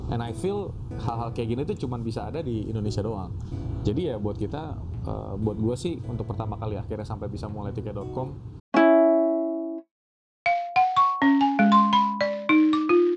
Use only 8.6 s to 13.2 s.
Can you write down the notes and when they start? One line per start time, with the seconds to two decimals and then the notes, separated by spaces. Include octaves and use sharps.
8.74 C#4 E4
10.46 F5
10.76 F#5
10.97 C#6
11.22 C#4
11.41 G#5
11.59 G#3
11.72 C6
11.93 B5
12.21 D5
12.49 D#4
12.73 D6
12.89 F4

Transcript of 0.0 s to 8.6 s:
And I feel hal-hal kayak gini tuh cuman bisa ada di Indonesia doang. Jadi ya buat kita, eh, buat gue sih untuk pertama kali akhirnya sampai bisa mulai tiket.com